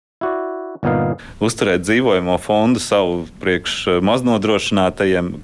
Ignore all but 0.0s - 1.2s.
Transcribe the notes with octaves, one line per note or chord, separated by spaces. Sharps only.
E4 F#4 D5
G1 A#2 B3 D#4 F5